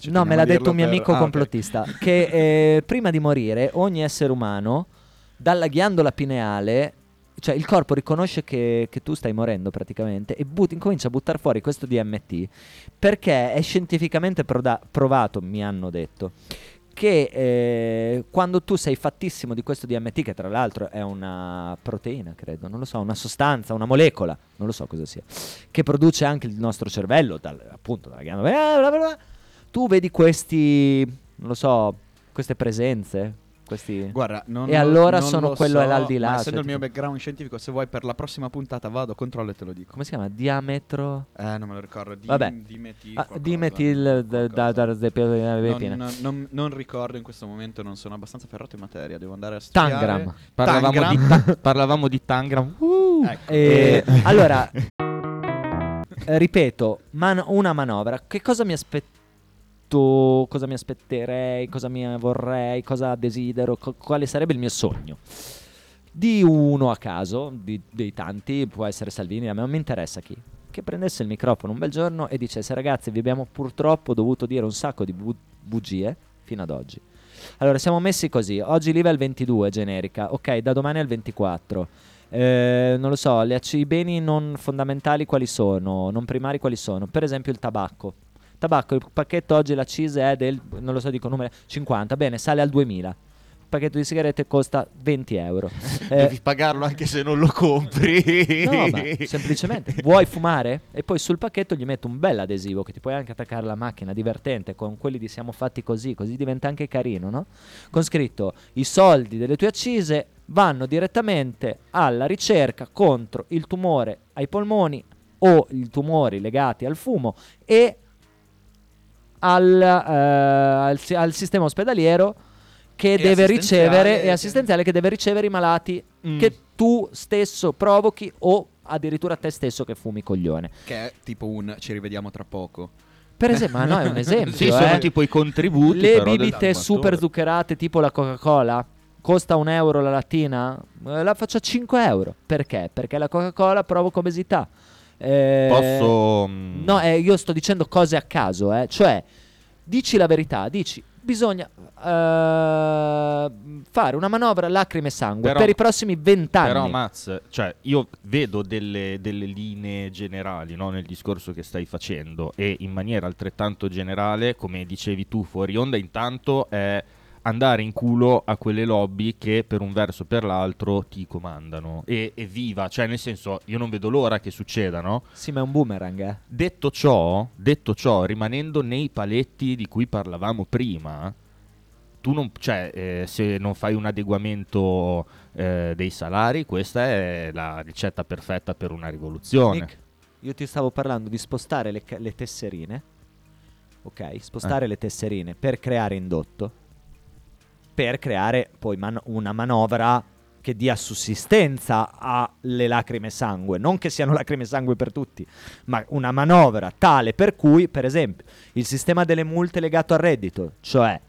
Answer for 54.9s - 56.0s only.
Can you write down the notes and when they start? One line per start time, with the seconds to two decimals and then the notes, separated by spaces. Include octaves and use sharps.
55.00 D#3 F#4
55.24 D#3
55.43 F#4
55.48 C3 E4
55.64 D#4
55.72 E2
55.80 E4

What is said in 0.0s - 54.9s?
ci No, me l'ha detto un mio per- amico ah, complottista che eh, prima di morire ogni essere umano dalla ghiandola pineale cioè il corpo riconosce che, che tu stai morendo praticamente e but- incomincia a buttare fuori questo DMT perché è scientificamente proda- provato, mi hanno detto, che eh, quando tu sei fattissimo di questo DMT, che tra l'altro è una proteina, credo, non lo so, una sostanza, una molecola, non lo so cosa sia, che produce anche il nostro cervello, dal- appunto dalla ghiandola, tu vedi questi, non lo so, queste presenze. Questi... Guarda, non e lo- allora non sono lo quello so, all'aldilà. Ma cioè, essendo il mio tipo- background scientifico, se vuoi per la prossima puntata vado, controllo e te lo dico. come si chiama? Diametro. Eh, non me lo ricordo. Di, Vabbè. Dimetil. Ah, dimetil da- da- da- Non, non, non- ricordo in questo momento, non sono abbastanza ferrato in materia. Devo andare a studiare. Tangram. Parlavamo, Tangram. Di ta- parlavamo di Tangram. Uh! Ecco. Eh, allora,